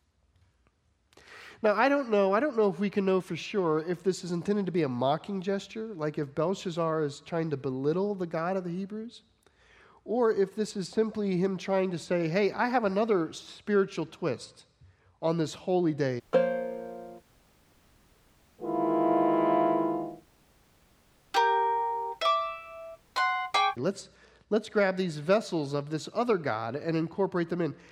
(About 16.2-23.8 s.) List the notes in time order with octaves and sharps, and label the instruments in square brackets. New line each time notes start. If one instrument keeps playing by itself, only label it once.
[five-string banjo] F3 A#3 C5 C#5
[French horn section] D#3 E3 G#3 A#3 E4 F4
[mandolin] G4 A#4
E5 D6
F#5 C6
G#4 G5 C#6 D6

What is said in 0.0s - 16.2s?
Now, I don't know, I don't know if we can know for sure if this is intended to be a mocking gesture, like if Belshazzar is trying to belittle the God of the Hebrews, or if this is simply him trying to say, hey, I have another spiritual twist on this holy day.